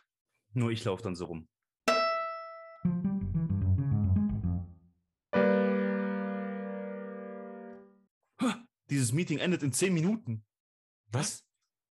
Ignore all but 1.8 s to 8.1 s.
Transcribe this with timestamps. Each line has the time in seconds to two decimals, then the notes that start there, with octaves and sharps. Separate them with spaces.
1.88 E5
2.85 F3
3.04 G3
3.21 F#1
3.34 E3
3.49 G2
3.61 F#2
3.78 C#3
3.91 G#2
4.04 F#2
4.16 G#3
4.29 G#1
4.43 F2
5.33 G3 A#3 B4 D5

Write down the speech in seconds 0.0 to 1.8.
Nur ich laufe dann so rum.